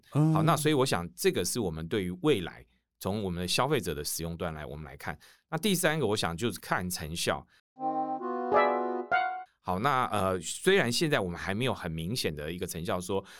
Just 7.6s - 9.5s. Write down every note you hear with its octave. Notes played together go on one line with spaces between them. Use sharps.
D#3 C4
B3 F4 F#4
G#4 D5 E5
F5 F#5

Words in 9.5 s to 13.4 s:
好，那呃，虽然现在我们还没有很明显的一个成效，说